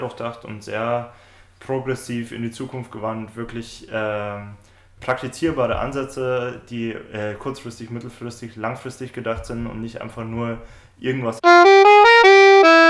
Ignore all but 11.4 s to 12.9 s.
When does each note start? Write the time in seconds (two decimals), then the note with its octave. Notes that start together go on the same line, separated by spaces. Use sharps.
11.46 F4
11.65 G4
11.85 G#4
12.04 A#4
12.24 G4
12.63 E4